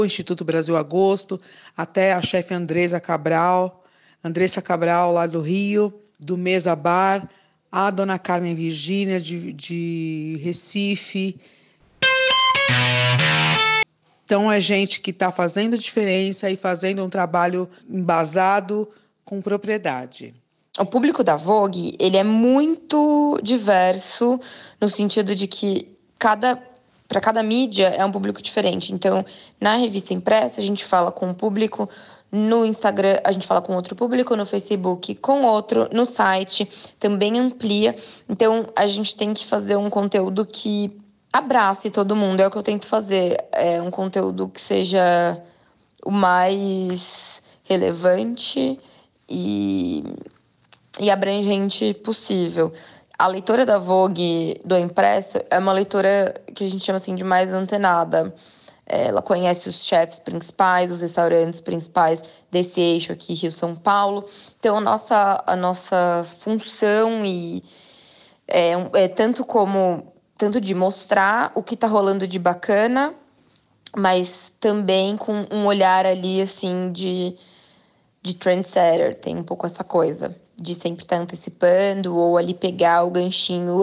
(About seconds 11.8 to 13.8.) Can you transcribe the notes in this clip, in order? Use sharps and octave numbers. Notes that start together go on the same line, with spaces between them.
C5
C6
C#5
B2
D#2
A4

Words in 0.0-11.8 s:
o Instituto Brasil Agosto, até a chefe Andresa Cabral, Andressa Cabral lá do Rio, do Mesa Bar, a dona Carmen Virgínia de, de Recife.